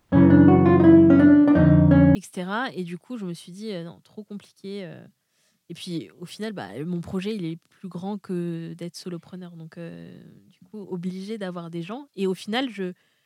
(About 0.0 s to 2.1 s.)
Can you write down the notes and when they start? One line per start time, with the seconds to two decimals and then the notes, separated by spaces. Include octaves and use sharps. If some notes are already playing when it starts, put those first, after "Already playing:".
0.12 F#2 C#3 E3 C#4
0.30 D4
0.48 F#4
0.66 F4
0.80 D#4
0.84 E4
1.10 C#4
1.19 D4
1.48 D4
1.55 F2 D3 D#4
1.91 C#4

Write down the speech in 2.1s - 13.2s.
etc. Et du coup, je me suis dit euh, Non, trop compliqué. euh. Et puis, au final, bah, mon projet, il est plus grand que d'être solopreneur. Donc, euh, du coup, obligé d'avoir des gens. Et au final, je